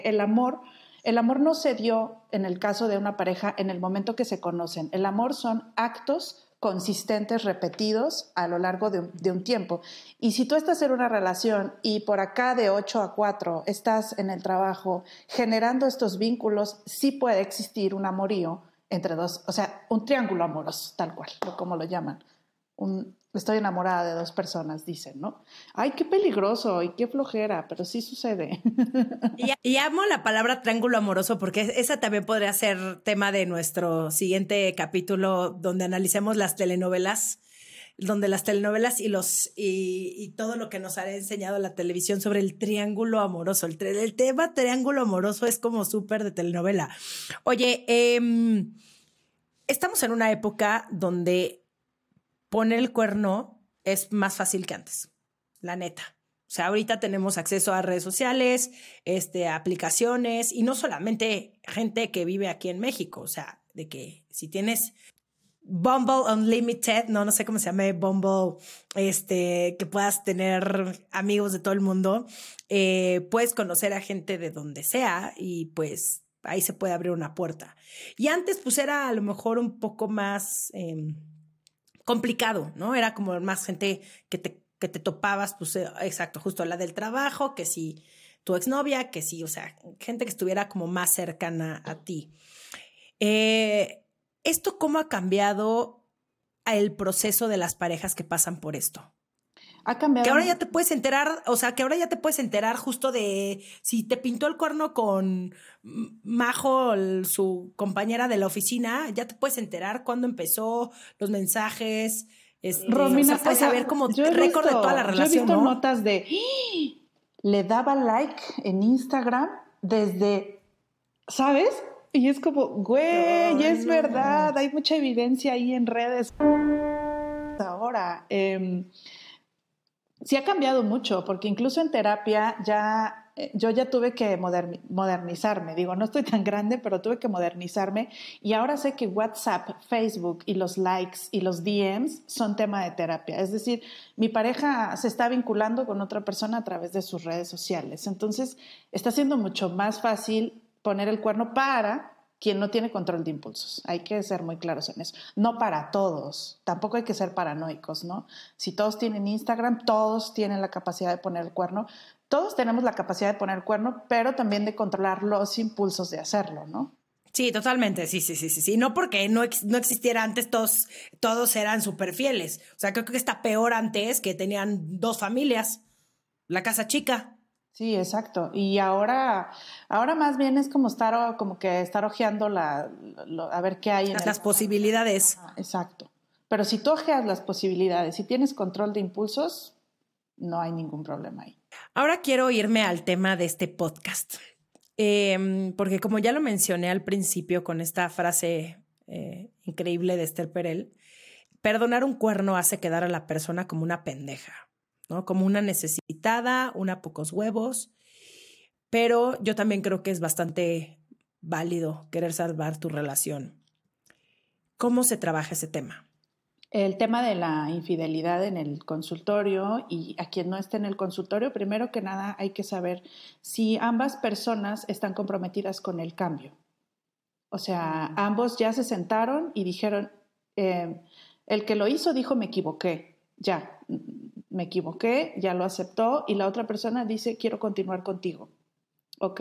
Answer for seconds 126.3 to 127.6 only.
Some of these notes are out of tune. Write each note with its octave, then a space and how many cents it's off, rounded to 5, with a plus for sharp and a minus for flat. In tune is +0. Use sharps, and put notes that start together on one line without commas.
D4 +15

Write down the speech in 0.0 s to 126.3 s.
el amor el amor no se dio en el caso de una pareja en el momento que se conocen. El amor son actos consistentes, repetidos a lo largo de un, tiempo. Y si tú estás en una relación y por acá de 8 a 4 estás en el trabajo generando estos vínculos, sí puede existir un amorío entre dos, o sea, un triángulo amoroso, tal cual, como lo llaman. Un, estoy enamorada de dos personas, dicen, ¿no? Ay, qué peligroso y qué flojera, pero sí sucede. Y, amo la palabra triángulo amoroso porque esa también podría ser tema de nuestro siguiente capítulo donde analicemos las telenovelas donde las telenovelas y los y, todo lo que nos ha enseñado la televisión sobre el triángulo amoroso. El, tema triángulo amoroso es como súper de telenovela. Oye, eh, estamos en una época donde poner el cuerno es más fácil que antes, la neta. O sea, ahorita tenemos acceso a redes sociales, este, aplicaciones y no solamente gente que vive aquí en México. O sea, de que si tienes Bumble Unlimited, no, no sé cómo se llama, Bumble, este, que puedas tener amigos de todo el mundo, eh, puedes conocer a gente de donde sea y pues ahí se puede abrir una puerta. Y antes pues era a lo mejor un poco más em, complicado, ¿no? Era como más gente que te que te topabas, pues eh, exacto, justo la del trabajo, que si tu exnovia, que si, o sea, gente que estuviera como más cercana a ti. Eh, ¿Esto cómo ha cambiado el proceso de las parejas que pasan por esto? Ha cambiado. Que ahora ya te puedes enterar, o sea, que ahora ya te puedes enterar justo de si te pintó el cuerno con Majo, su compañera de la oficina, ya te puedes enterar cuándo empezó, los mensajes, este, Romina, o sea, saber como récord de toda la relación. Yo he visto notas de ¡Ah! le daba like en Instagram desde, ¿sabes? Y es como, güey, es verdad, hay mucha evidencia ahí en redes